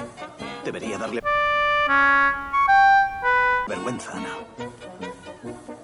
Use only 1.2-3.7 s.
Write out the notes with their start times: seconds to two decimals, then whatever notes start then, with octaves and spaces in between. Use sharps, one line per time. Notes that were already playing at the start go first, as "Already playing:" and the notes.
1.25 D5
1.89 C#4
2.53 C#6
2.68 G5
3.24 B4